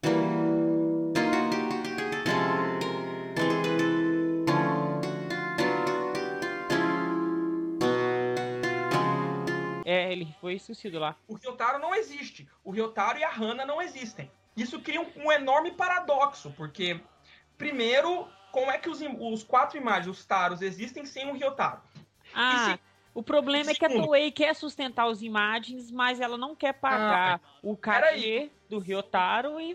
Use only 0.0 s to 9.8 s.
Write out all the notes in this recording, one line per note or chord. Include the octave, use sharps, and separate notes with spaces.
E3 G3 A#3 F#4
F#3 A#3 D#4 F4
F#4
G4
F#4
G4
G#4
A4
C3 F3 G#3 C#4 A4
A#4
E3 G#3 C4 A4
G#4
B4
A4
D3 F3 A3 C#4
F#4
F4
F#3 B3 D4 F4
F#4
G4
F4
F3 G#3 C#4 E4 F4
B2 F#3 B3 F#4
F#4
F4
C#3 F3 G#3 C4 F#4
F4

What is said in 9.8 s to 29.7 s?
É, ele foi esquecido lá. O Ryotaro não existe. O Ryotaro e a Hana não existem. Isso cria um, um enorme paradoxo, porque, primeiro, como é que os, os quatro imagens, os Taros, existem sem o Ryotaro? Ah, se- o problema é que a? Toei quer sustentar os imagens, mas ela não quer pagar o cachê do Ryotaro e